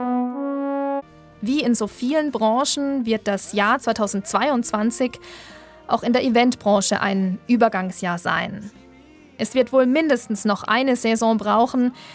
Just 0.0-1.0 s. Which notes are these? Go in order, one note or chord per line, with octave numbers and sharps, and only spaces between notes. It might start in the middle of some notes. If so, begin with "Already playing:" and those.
Already playing: B3
C#4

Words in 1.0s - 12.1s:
Wie in so vielen Branchen wird das Jahr 2022 auch in der Eventbranche ein Übergangsjahr sein. Es wird wohl mindestens noch eine Saison brauchen,